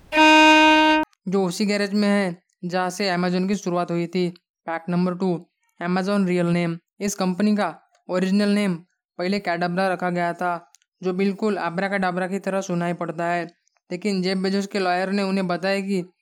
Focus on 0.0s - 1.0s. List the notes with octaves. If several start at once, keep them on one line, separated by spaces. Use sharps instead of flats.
D#4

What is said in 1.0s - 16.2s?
जो उसी गैरेज में है, जहाँ से अमेजोन की शुरुआत हुई थी। Fact number two Amazon real name इस कंपनी का ओरिजिनल नेम पहले कैडाब्रा रखा गया था, जो बिल्कुल आबरा का डाबरा की तरह सुनाई पड़ता है। लेकिन जेब बेजोस के लॉयर ने उन्हें बताया कि